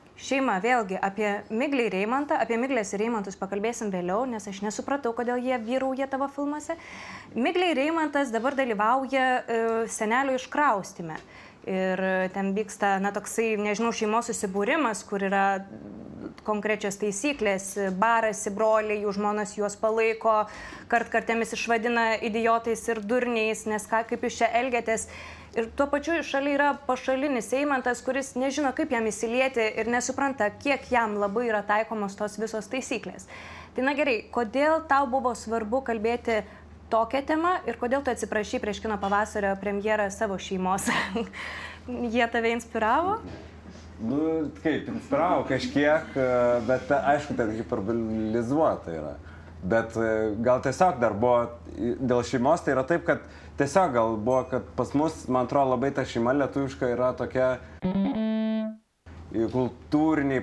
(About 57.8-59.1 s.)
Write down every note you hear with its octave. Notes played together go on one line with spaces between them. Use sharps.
F#3
G3
C#4
A3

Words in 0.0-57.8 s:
šeima, vėlgi apie Miglį ir Reimantą, apie Miglės ir Reimantus pakalbėsim vėliau, nes aš nesupratau, kodėl jie vyrauja tavo filmuose. Miglė ir Reimantas dabar dalyvauja e, senelio iškraustime. Ir ten vyksta, na, toksai, nežinau, šeimos susibūrimas, kur yra konkrečios taisyklės, barasi broliai, jų žmonas juos palaiko, kart kartėmis išvadina idiotais ir durniais, nes ką, kaip jūs čia elgiatės. Ir tuo pačiu šalia yra pašalinis Eimantas, kuris nežino, kaip jam įsilieti ir nesupranta, kiek jam labai yra taikomos tos visos taisyklės. Tai na gerai, kodėl tau buvo svarbu kalbėti tokią temą ir kodėl tu atsiprašy prieš kino pavasario premjerą savo šeimos? Jie tave inspiravo? Nu, kaip, inspiravo kažkiek, bet aišku, ten hiperbolizuota yra. Bet gal tiesiog dar buvo, dėl šeimos tai yra taip, kad tiesiog gal buvo, kad pas mus, man atrodo, labai ta šeima lietuviška yra tokia